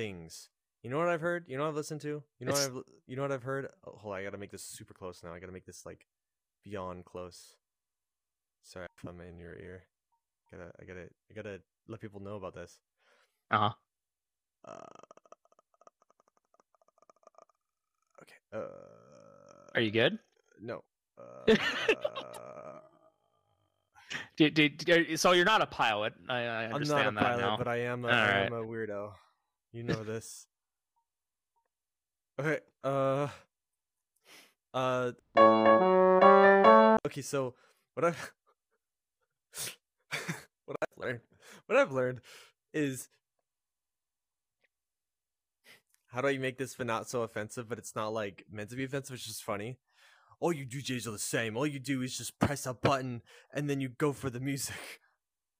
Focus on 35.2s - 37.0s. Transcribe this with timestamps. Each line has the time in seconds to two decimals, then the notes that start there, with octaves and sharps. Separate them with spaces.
35.37 A2 C#5
35.65 C#5
35.79 F#3
36.21 G3 C#5
36.43 D5
36.64 A3 C#5